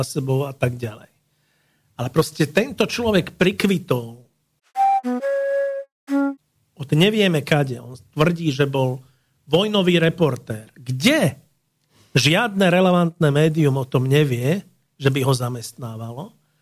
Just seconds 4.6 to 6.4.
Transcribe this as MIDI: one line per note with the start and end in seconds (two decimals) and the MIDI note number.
4.77 4.97 79
5.04 5.18 59
5.21 5.79 73
6.09 6.27 61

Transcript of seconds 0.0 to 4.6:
sebou a tak ďalej. Ale proste tento človek prikvitol